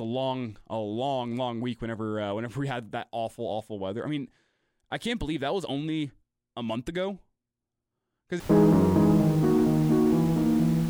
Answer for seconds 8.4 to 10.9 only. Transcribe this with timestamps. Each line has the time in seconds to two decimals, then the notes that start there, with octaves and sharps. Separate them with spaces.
8.49 E3 G#3 D#4 G#4
8.72 F#2
8.96 E3 G#3 D#4 G#4
9.20 D#3
9.43 A#3 D#4 F#4
9.66 D#3
9.89 A#3 D#4 F#4
10.12 E3
10.36 A#3 D#4
10.59 E3